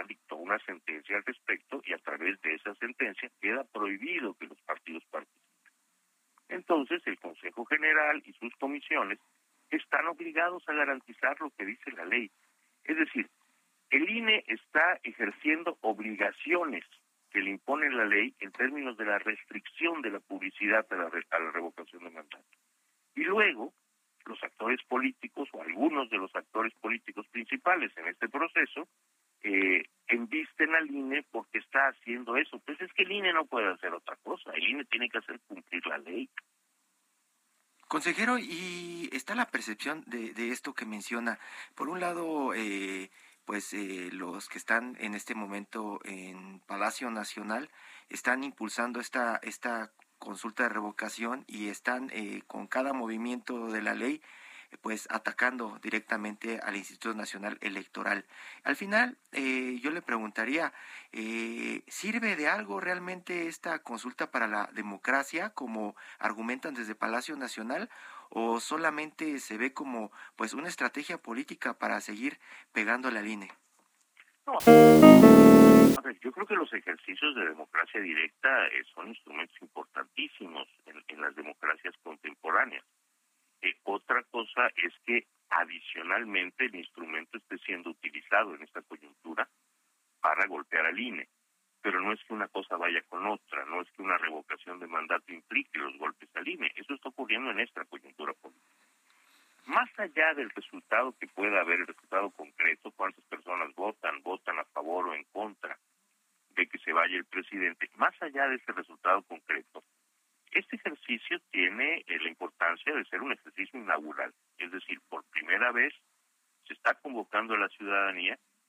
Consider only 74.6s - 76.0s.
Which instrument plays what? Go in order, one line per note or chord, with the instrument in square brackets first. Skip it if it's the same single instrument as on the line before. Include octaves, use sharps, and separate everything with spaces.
[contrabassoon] D#2 [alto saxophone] A#3
[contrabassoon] G#1 [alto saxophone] D#4
[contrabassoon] D#1 [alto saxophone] A3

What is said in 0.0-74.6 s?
dictó una sentencia al respecto y a través de esa sentencia queda prohibido que los partidos participen. Entonces, el Consejo General y sus comisiones están obligados a garantizar lo que dice la ley. Es decir, el INE está ejerciendo obligaciones que le impone la ley en términos de la restricción de la publicidad a la, a la revocación de mandato. Y luego, los actores políticos o algunos de los actores políticos principales en este proceso eh, embisten al INE porque está haciendo eso. Pues es que el INE no puede hacer otra cosa, el INE tiene que hacer cumplir la ley. Consejero, y está la percepción de, de esto que menciona. Por un lado, eh, pues eh, los que están en este momento en Palacio Nacional están impulsando esta, esta consulta de revocación y están eh, con cada movimiento de la ley pues atacando directamente al Instituto Nacional Electoral. Al final, eh, yo le preguntaría, eh, ¿sirve de algo realmente esta consulta para la democracia, como argumentan desde Palacio Nacional, o solamente se ve como pues una estrategia política para seguir pegando la línea? No,